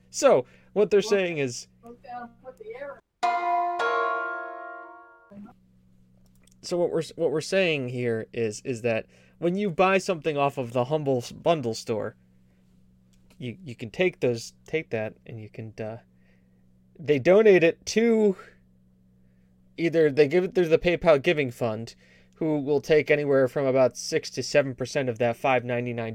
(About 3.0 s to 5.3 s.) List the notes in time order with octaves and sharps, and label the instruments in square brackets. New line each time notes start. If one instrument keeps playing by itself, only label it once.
[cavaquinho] F4 B5 C6
E4 F4 A#4 C#5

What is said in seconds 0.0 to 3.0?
So, what they're saying is,